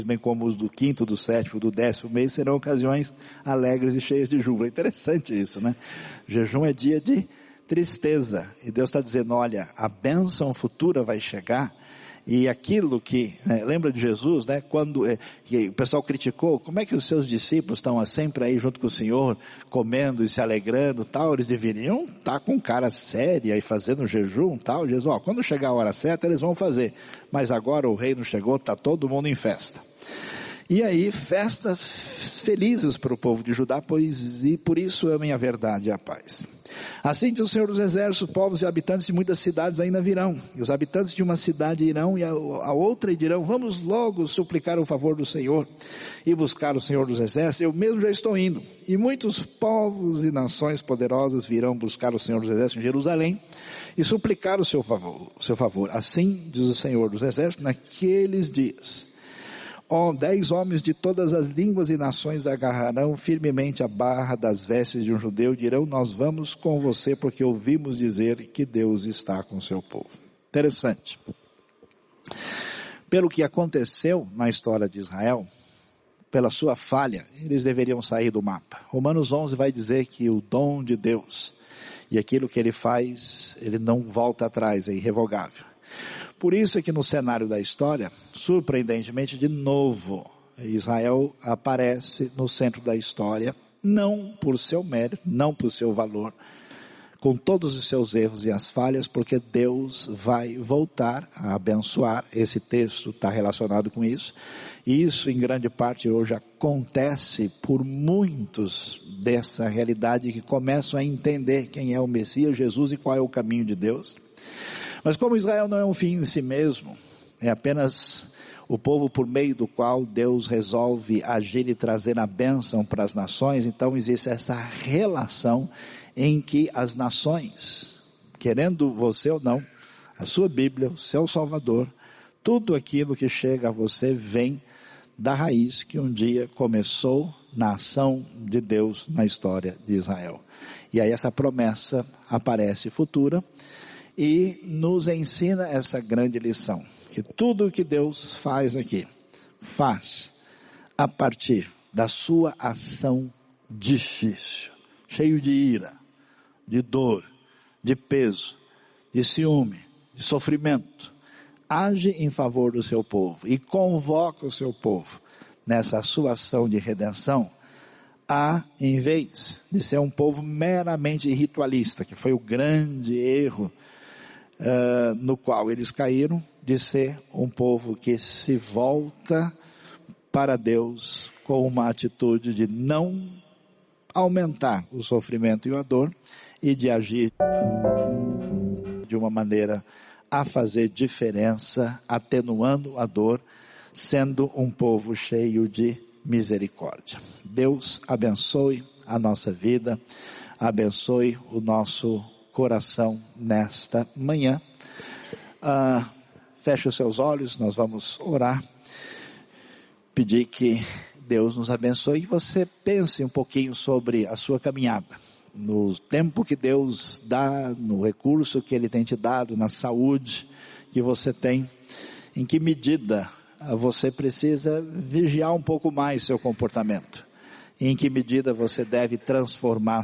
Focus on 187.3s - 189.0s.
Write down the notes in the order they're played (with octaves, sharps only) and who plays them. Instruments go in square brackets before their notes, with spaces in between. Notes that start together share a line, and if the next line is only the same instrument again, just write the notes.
[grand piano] F#3 D5 F#5
A2
G3 C5 E5
B2
F#3
G2
G3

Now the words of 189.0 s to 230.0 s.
de uma maneira a fazer diferença, atenuando a dor, sendo um povo cheio de misericórdia. Deus abençoe a nossa vida, abençoe o nosso coração nesta manhã. Ah, feche os seus olhos, nós vamos orar, pedir que Deus nos abençoe e você pense um pouquinho sobre a sua caminhada. No tempo que Deus dá, no recurso que Ele tem te dado, na saúde que você tem, em que medida você precisa vigiar um pouco mais seu comportamento. Em que medida você deve transformar